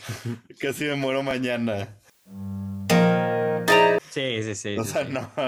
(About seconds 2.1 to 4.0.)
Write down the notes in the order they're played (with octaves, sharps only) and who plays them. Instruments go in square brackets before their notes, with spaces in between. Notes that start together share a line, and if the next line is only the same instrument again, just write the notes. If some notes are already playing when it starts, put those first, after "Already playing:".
[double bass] G2
[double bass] A#2 [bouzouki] D#3 [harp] F3 [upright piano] A#3
[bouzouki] D#4 E4 A#5 [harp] G#4 C5 D5 [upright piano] A6 D7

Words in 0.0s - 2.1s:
Casi me muero mañana.